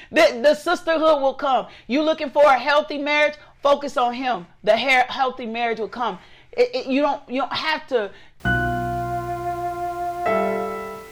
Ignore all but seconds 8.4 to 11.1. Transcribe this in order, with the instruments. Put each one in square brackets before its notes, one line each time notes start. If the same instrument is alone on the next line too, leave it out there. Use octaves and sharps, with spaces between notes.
[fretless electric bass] B1 [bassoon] F4 [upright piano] F#6
[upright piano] G3 A4 E5